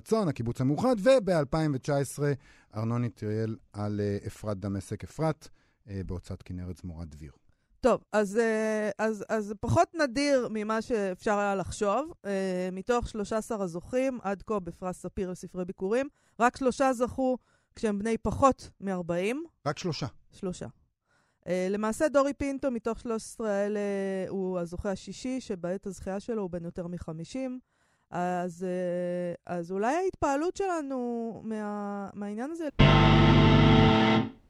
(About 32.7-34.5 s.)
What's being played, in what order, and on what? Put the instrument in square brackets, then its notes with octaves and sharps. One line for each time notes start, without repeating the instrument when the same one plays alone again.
[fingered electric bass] G1 [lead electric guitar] A2 C3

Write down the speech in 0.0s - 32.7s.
רצון, הקיבוץ המאוחד. וב-2019, ארנוני טריאל על אה, אפרת דמשק אפרת. אה, בהוצאת כנרת זמורת דביר. טוב, אז, אה, אז, אז פחות נדיר ממה שאפשר היה לחשוב. אה, מתוך 13 הזוכים עד כה בפרס ספיר לספרי ביקורים, רק שלושה זכו כשהם בני פחות מ-40. רק שלושה. שלושה. Uh, למעשה דורי פינטו מתוך 13 האלה הוא הזוכה השישי, שבעת הזכייה שלו הוא בן יותר מ-50. אז, uh, אז אולי ההתפעלות שלנו מה, מהעניין הזה